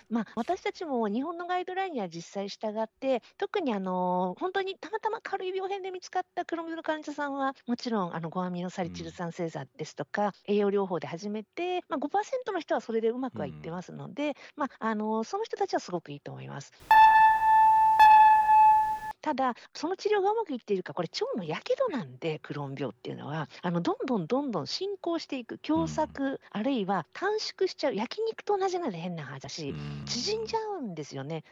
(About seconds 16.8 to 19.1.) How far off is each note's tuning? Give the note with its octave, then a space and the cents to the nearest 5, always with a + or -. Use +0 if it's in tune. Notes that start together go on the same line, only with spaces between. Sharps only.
A5 -5
A5 -30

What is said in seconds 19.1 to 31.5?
ただ、その治療がうまくいっているか、これ腸のやけどなんで、クローン病っていうのは、あの、どんどんどんどん進行していく、狭窄、うん、あるいは短縮しちゃう、焼肉と同じなので変な話、縮んじゃうんですよね。